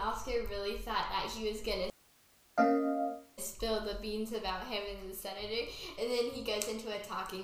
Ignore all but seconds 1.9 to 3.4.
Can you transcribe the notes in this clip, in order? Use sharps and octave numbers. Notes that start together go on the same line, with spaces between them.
A#3 C#4 D#5 F5